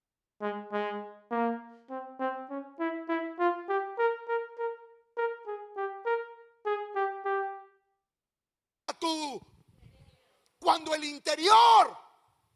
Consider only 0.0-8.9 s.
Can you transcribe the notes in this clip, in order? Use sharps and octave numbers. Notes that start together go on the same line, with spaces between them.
G#3
G#3
A#3
C4
C4
C#4
E4
E4
F4
G4
A#4
A#4
A#4
A#4
G#4
G4
A#4
G#4
G4
G4